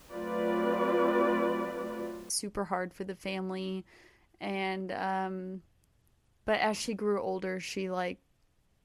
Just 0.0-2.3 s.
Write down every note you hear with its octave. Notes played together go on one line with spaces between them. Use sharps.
F#3 A3 C4 F4 B4 D5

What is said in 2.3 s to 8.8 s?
super hard for the family. And, um, but as she grew older, she like,